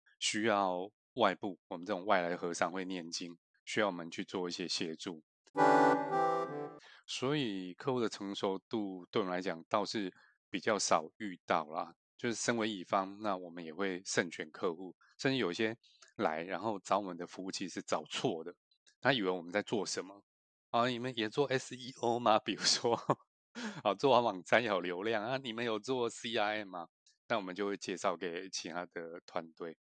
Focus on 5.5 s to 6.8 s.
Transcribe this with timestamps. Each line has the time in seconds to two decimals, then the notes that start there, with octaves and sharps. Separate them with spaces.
5.57 D3 E3 C#4 D4 G4 B4
6.11 E3 C4 G4
6.47 D3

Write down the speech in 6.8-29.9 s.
所以客户的成熟度对我们来讲倒是比较少遇到啦。就是身为乙方，那我们也会慎选客户，甚至有些来然后找我们的服务器是找错的，他以为我们在做什么啊？你们也做 SEO 吗？比如说，啊，做完网站有流量啊？你们有做 CRM 吗？那我们就会介绍给其他的团队。